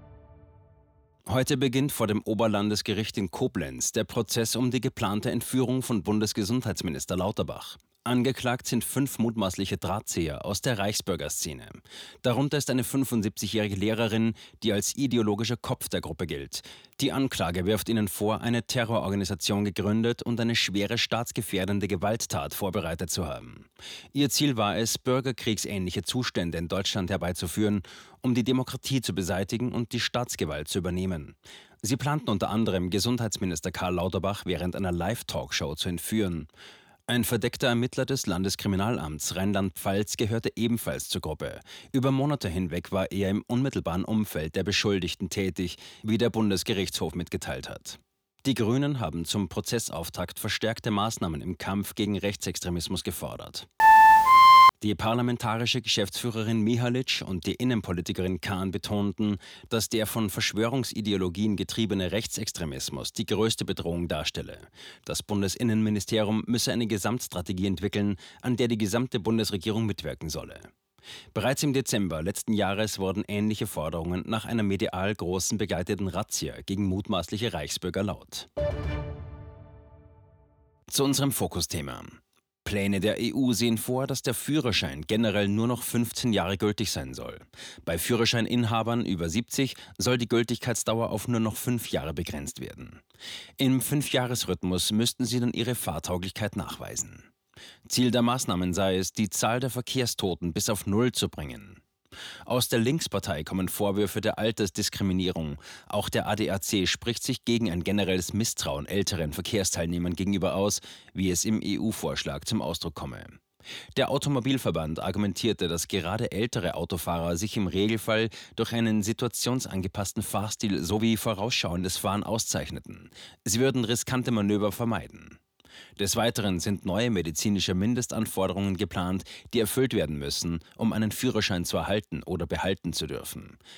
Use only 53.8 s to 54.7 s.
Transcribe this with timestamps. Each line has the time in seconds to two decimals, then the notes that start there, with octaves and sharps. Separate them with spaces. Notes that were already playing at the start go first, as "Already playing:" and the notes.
Already playing: A5
54.27 C6